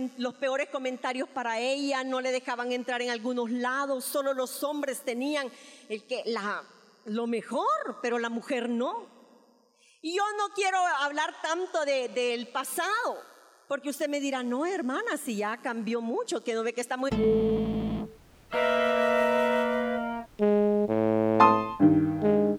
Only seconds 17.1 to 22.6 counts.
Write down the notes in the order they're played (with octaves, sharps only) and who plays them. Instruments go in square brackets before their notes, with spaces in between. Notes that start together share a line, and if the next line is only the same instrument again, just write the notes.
[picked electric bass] A1 G#3 A3 [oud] A4
[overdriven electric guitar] A#3 [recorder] B4 [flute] D#5 [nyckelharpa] E5
[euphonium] G#3
A2
[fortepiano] A5 C6 D#6
G2 D#3
[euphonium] G#3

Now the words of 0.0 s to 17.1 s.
los peores comentarios para ella, no le dejaban entrar en algunos lados, solo los hombres tenían el que, la, lo mejor, pero la mujer no. Y yo no quiero hablar tanto del pasado, porque usted me dirá, no hermana, si ya cambió mucho, que no ve que estamos